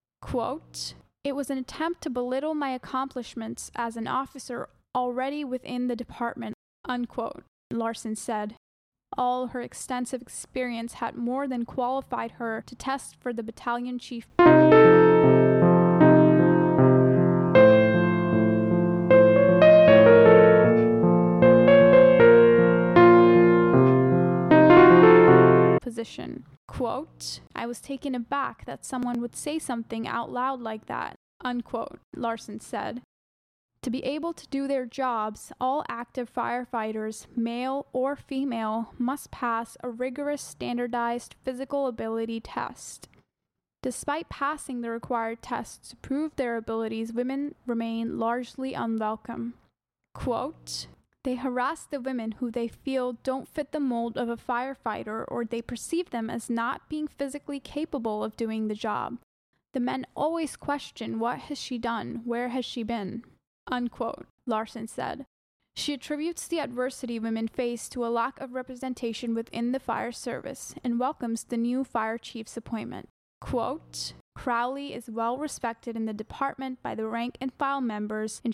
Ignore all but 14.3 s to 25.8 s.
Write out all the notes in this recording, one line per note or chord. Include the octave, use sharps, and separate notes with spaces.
F4
C3 D#4
A4
F3
C3
F3
C3 D#4
F3
C3
F3
A2 C5
F3
A2
F3
A2 C5
C#5
F3
D#5
A2 C#5
A#4
F3 A4
A#2 A4
F3
A#2 C5
C#5
F3
C5
A#2 A#4
F3
A#2 F4
F3
C3
F3
C3 D#4
F4
F#4
F3
A4
C3 F#4